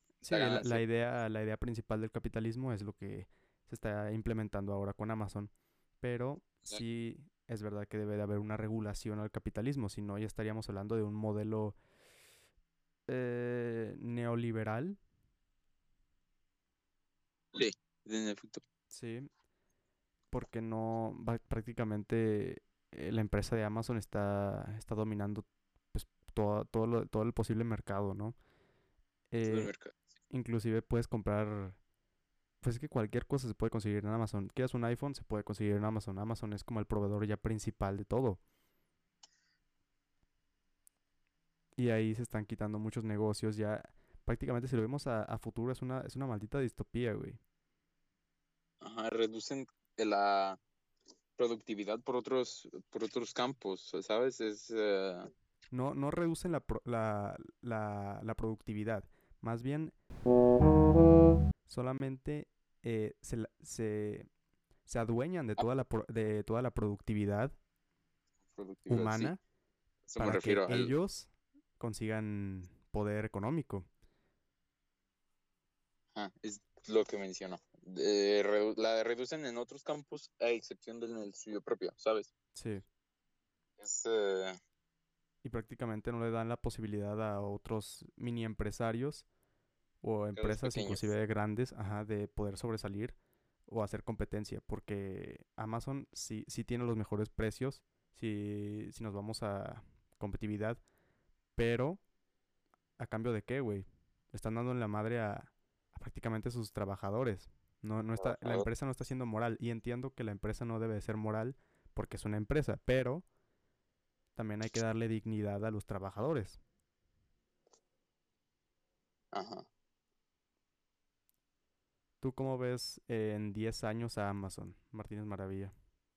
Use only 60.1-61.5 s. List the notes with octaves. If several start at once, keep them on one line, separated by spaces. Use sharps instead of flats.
B2
D#2 D3 D#3 G3
E3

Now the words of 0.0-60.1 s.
Sí, la, idea, la idea principal del capitalismo es lo que se está implementando ahora con Amazon. Pero sí es verdad que debe de haber una regulación al capitalismo, si no ya estaríamos hablando de un modelo eh, neoliberal. Sí, en efecto. Sí, porque no, prácticamente eh, la empresa de Amazon está, está dominando pues, todo, todo, todo el posible mercado, ¿no? Eh, inclusive puedes comprar pues es que cualquier cosa se puede conseguir en Amazon. Quieras un iPhone, se puede conseguir en Amazon. Amazon es como el proveedor ya principal de todo. Y ahí se están quitando muchos negocios. Ya prácticamente si lo vemos a, futuro es una, es una maldita distopía, güey. Ajá, reducen la productividad por otros, por otros campos, ¿sabes? Es... Eh, no, no reducen la, la, la, la productividad. Más bien